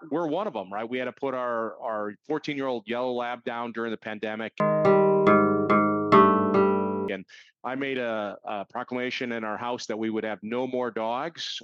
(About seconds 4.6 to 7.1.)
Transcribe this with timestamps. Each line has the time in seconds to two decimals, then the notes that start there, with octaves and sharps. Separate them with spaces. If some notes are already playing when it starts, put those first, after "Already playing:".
Already playing: D#3 G#3
4.85 G3
5.27 G#2
5.70 G#2
6.12 G2 A3
6.54 G3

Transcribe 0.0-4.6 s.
we're one of them, right? We had to put our our 14 year old yellow lab down during the pandemic,